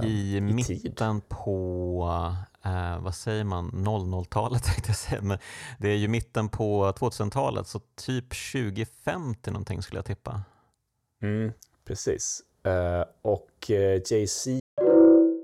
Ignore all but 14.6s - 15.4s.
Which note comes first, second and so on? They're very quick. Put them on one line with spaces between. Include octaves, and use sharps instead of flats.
D5 F#4 B4 E4 C5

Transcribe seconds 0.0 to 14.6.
uh, i, i mitten tid. på, uh, vad säger man, 00-talet tänkte jag säga, men det är ju mitten på 2000-talet, så typ 2050 någonting skulle jag tippa. Mm, precis. Uh, och JC